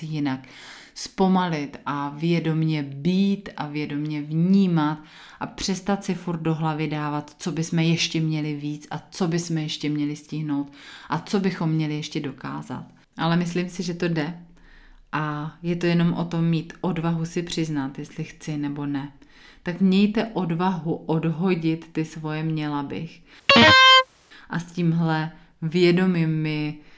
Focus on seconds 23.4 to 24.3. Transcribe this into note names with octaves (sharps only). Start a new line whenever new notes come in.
C#5
A#3
D#4
C5